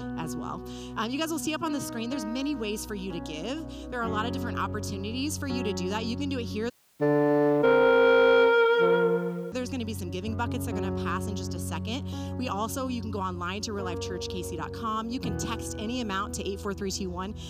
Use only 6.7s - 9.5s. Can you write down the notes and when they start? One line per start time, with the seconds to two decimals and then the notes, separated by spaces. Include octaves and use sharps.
7.01 D3
7.63 C4 A#4
8.80 F3